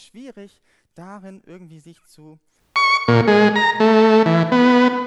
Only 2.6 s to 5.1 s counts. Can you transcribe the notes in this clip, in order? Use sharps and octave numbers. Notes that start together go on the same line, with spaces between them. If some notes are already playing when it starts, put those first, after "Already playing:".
C#6
A#2
G#3
A#5
A3
E3
B3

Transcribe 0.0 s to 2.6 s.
schwierig, darin irgendwie sich zu